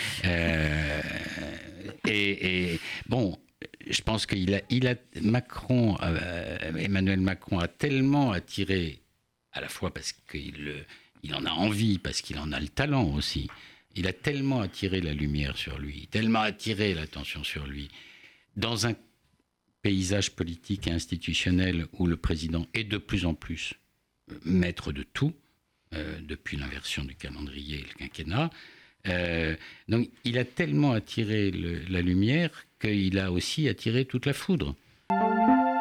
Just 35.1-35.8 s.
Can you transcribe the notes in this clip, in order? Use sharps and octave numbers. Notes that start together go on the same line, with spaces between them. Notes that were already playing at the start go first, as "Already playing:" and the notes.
Already playing: G3 F5 A5
A3
C4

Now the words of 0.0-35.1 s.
Euh, et, bon, je pense qu'il a, il a Macron, euh, Emmanuel Macron a tellement attiré, à la fois parce qu'il il en a envie, parce qu'il en a le talent aussi. Il a tellement attiré la lumière sur lui, tellement attiré l'attention sur lui, dans un paysage politique et institutionnel où le président est de plus en plus euh, maître de tout, euh, depuis l'inversion du calendrier et le quinquennat. donc il a tellement attiré la lumière qu'il a aussi attiré toute la foudre.